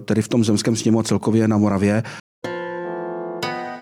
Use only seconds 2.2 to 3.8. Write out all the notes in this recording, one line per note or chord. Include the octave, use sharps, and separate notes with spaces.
F3 B4
E3 A3 B3
B3 D#5 F#5 G5